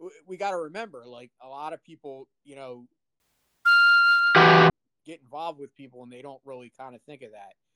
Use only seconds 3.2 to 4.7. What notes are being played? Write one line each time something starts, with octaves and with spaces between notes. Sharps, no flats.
F6
E3 F#4 G4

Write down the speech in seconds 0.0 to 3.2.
we got to remember, like, a lot of people, you know,